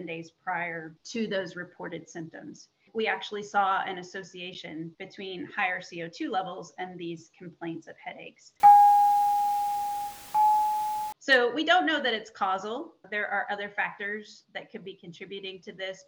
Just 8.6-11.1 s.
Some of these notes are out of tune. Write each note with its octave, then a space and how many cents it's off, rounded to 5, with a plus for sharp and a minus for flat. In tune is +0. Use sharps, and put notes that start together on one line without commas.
G#5 -25
G#5 +35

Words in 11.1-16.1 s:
So we don't know that it's causal. There are other factors that could be contributing to this.